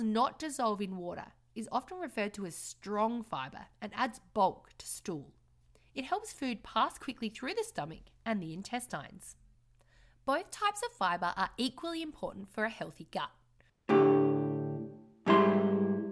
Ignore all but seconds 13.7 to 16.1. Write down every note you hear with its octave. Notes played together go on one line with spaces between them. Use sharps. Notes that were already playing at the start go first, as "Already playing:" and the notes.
A2 D3 G4
G#2 G3 E4 C6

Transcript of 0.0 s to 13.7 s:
not dissolve in water, is often referred to as strong fibre, and adds bulk to stool. It helps food pass quickly through the stomach and the intestines. Both types of fibre are equally important for a healthy gut.